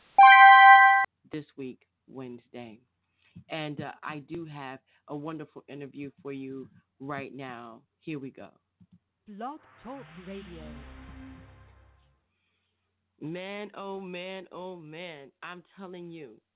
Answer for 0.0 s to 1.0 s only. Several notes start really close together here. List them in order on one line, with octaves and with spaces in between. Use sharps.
G5 C6 G6 B6